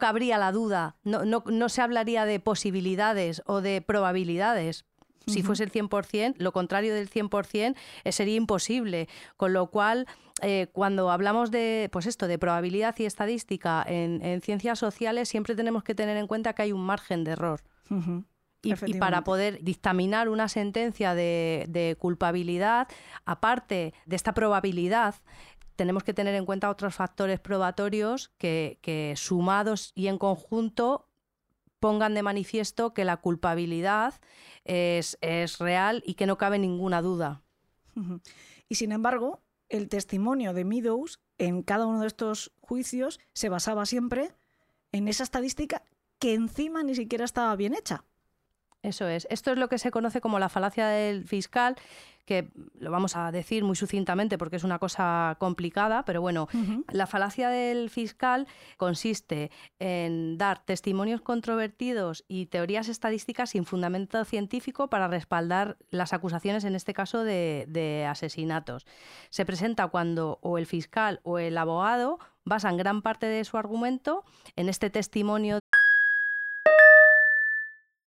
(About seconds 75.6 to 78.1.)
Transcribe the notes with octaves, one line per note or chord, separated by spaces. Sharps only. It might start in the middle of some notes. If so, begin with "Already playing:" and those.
G#6
D#5
A6